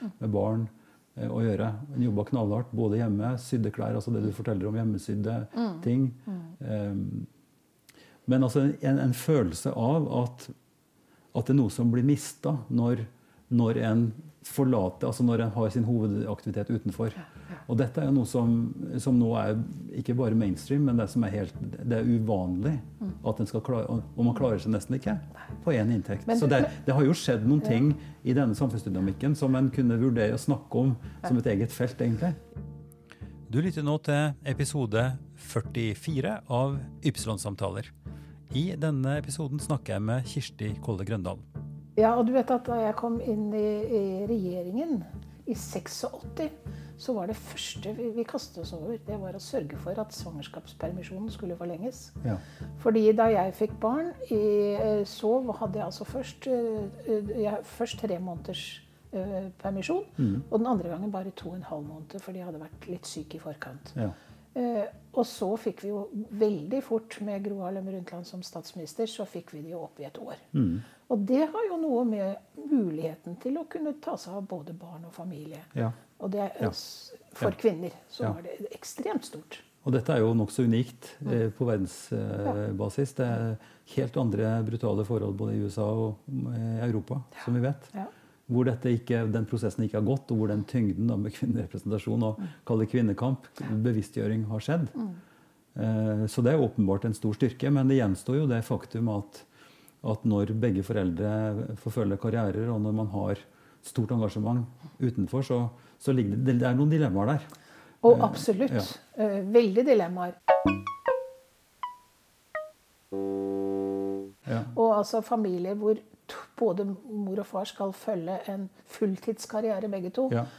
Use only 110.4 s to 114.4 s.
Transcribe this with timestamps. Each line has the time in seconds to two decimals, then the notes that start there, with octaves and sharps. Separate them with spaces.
110.48 C#5 D#5 F#5 A5
110.65 G2 E4 C#6 F#6 D#7
110.87 C#6
111.06 B4 C5 A#5
111.83 B5
112.55 D#5
113.12 G2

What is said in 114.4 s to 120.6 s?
Ja. Og altså familier hvor både mor og far skal følge en fulltidskarriere begge to, Ja.